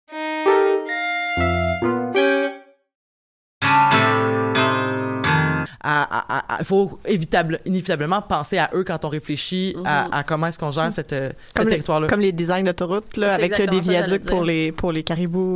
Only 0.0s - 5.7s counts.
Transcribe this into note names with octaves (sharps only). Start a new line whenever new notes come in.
D#4
G4 A4 A#4
F5 A#6
F2 E5
A#2 B3 F4
C#4 G4 G5 G#5
C#3 G3 C#4 D4
A2 C3 G3 D4 A4
C3 D#4 C5
F2 D#3